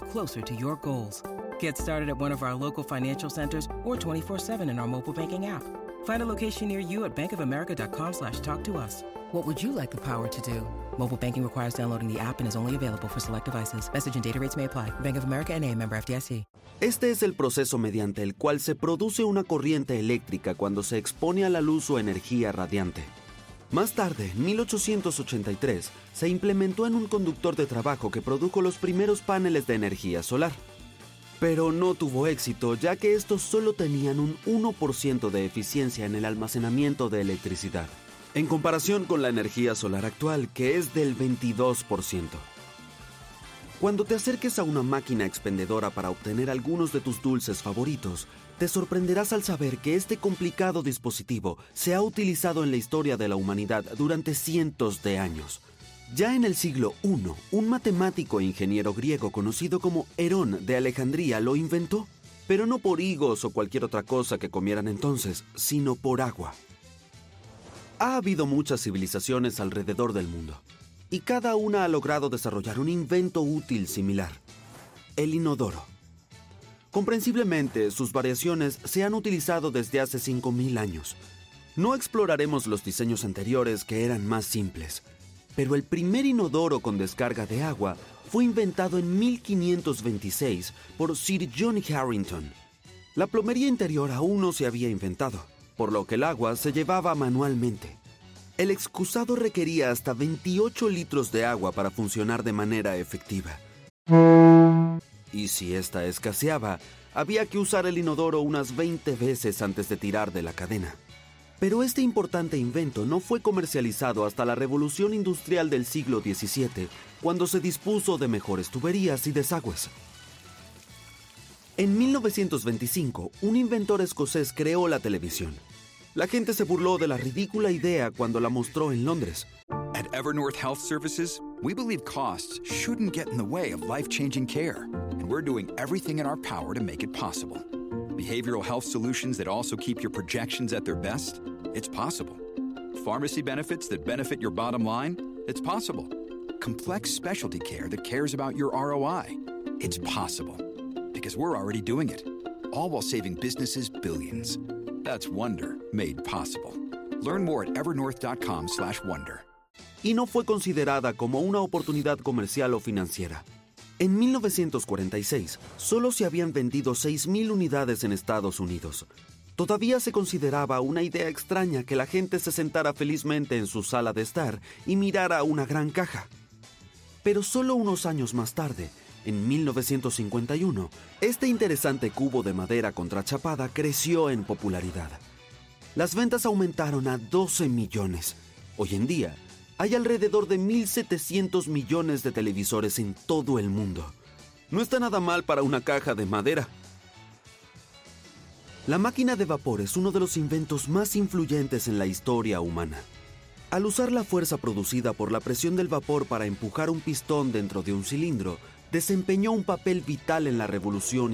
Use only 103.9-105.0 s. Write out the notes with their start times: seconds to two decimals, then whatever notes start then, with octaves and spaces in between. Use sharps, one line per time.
104.10 E3